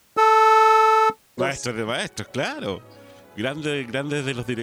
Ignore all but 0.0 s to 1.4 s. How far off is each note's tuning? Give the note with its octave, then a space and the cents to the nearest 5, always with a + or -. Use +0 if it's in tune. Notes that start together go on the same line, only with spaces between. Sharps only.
A4 +0 E6 -25